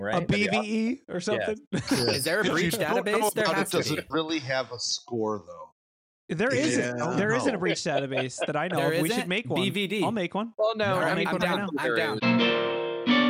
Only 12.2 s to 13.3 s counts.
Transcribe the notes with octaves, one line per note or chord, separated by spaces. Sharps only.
B1 A#3 C5 E5
F4 A#4 C5 D5 E5
B3 D4 E4 A4 C#5 D5